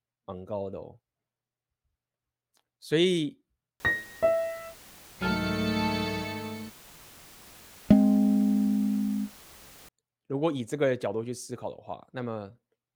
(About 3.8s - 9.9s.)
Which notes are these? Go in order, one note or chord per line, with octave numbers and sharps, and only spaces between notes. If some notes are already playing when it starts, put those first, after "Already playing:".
A#6
E5
C2 G#2 D#3 F#3 A3 A4 F6 C#7
G#3 C4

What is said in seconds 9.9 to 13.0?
如果以这个角度去思考的话，那么